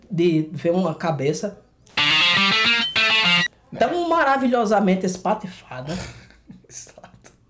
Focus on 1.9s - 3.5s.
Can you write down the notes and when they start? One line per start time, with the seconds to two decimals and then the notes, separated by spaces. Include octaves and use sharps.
1.98 D3
2.10 D#3
2.21 F3
2.37 G3
2.52 A3
2.66 A#3
2.97 A3
3.10 A3
3.25 F3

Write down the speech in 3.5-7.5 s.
tão maravilhosamente espatifada Exato.